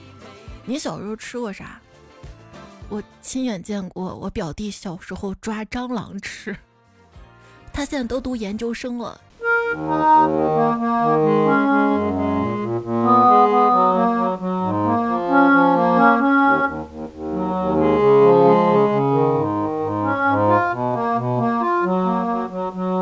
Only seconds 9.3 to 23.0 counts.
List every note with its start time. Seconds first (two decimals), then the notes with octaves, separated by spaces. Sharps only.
9.42 A#4
9.64 D#2
9.88 D#4
10.10 D#2
10.33 D#3
10.54 A#3
10.78 A#3
11.00 D#3
11.22 G#3
11.45 C#4
11.68 G#3
11.90 F#2
12.13 G#3
12.36 A#2
12.58 A#2
12.81 A#2
13.03 B3
13.26 G#3
13.49 B3
13.71 F#3
13.94 A#3
14.15 F#3
14.38 F#3
14.61 G#2
14.83 A#3
15.05 F3
15.28 C#4
15.51 F3
15.74 A#3
15.96 C#4
16.19 C#4
16.42 D#2
16.63 D#2
16.86 D#2
17.09 D#2
17.32 F#3
17.54 D#2
17.77 G#3
17.99 C#3
18.21 F3
18.44 G#3
18.67 C#3
18.89 C#3
19.11 D#3
19.34 G#2
19.56 D#3
19.80 G#2
20.02 C#4
20.25 G#2
20.48 F4
20.70 B2
20.93 A#3
21.15 B2
21.38 A#3
21.60 F4
21.83 F#3
22.05 A#3
22.28 F#3
22.50 F#3
22.73 F#3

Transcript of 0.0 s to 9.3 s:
你小时候吃过啥？我亲眼见过我表弟小时候抓蟑螂吃，他现在都读研究生了。